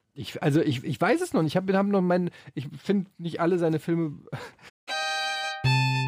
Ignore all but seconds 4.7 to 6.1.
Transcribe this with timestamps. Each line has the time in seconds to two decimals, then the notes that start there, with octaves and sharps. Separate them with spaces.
4.88 D#5 G5
5.64 C3 A5 D#7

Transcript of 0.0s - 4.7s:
Ich, also ich, ich weiß es noch nicht. Ich habe hab noch meinen, ich finde nicht alle seine Filme.